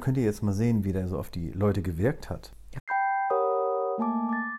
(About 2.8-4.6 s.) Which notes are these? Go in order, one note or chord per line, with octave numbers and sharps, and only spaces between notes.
G5 B5 G6 C7
G4 A#4 C#5 F#5 B5 D#6
A3 A#3 G#5 A5 D6
D6 A6